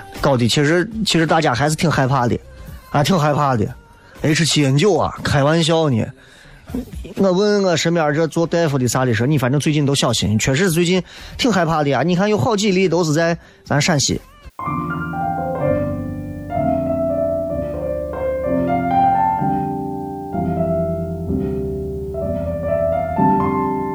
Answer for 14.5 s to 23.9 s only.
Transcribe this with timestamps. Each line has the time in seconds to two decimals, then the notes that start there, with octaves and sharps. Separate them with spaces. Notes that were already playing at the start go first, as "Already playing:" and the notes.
14.59 C6
14.66 E2 D3 F3 D6
14.90 F6
15.13 G5
15.21 F5
15.27 G5
15.38 C5
15.55 C5
15.60 G1 F2 D3 D5
16.50 F5
16.55 F2 D3 A3 E5
16.86 E5
17.10 D5
17.18 E5
17.49 D2 D3 F3 D5
17.74 C5
17.81 D5
18.13 C5
18.43 F2 C3 F3 D5
18.67 F5
18.91 G5
19.03 G5
19.15 A5
19.38 F2 D3 G3 G5
20.33 F1 F2 E3 G3 F5
20.57 E5
21.27 D2 C3 G3
22.14 E5
22.21 F1 E2 C3 G3 D5
22.46 D5
22.63 D5
22.68 E5
22.92 F5
23.16 F2 D3 G3 A5
23.40 C6